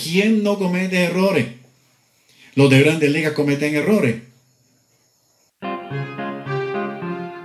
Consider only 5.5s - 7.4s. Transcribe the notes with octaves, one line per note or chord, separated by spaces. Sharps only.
G3 C4 F4
C#3 G#4
G#3 C#4 F4
C#3 G4
G#3 C#4 F4
F3 F4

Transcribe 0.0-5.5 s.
¿Quién no comete errores? Los de grandes ligas cometen errores.